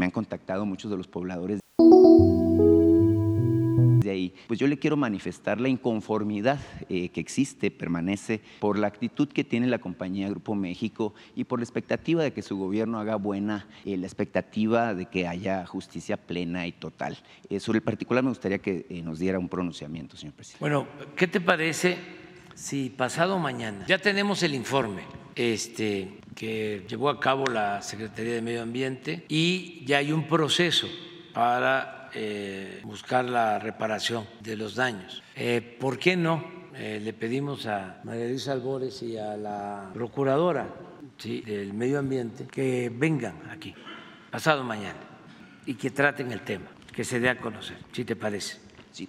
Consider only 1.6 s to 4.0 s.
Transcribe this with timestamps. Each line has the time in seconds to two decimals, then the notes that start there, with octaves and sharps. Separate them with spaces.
1.79 B3 E4
1.92 F#4
2.04 E4
2.19 F#2
2.59 G#4
2.99 G#2
3.38 B2
3.78 B2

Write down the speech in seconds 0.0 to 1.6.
me han contactado muchos de los pobladores